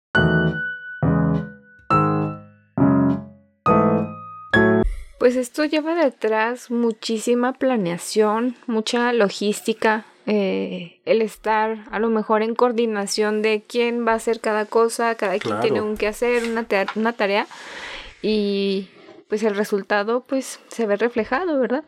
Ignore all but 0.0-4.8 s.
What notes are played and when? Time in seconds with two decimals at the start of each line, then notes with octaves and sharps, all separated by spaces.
0.15 E2 D#3 F#3 A3 F#6
1.03 E2 C#3 G#3
1.90 G#2 D#3 G#3 E6
2.78 F#2 C#3 G#3
3.66 G#2 E3 A3 D#6
4.53 A2 F#3 A3 G#6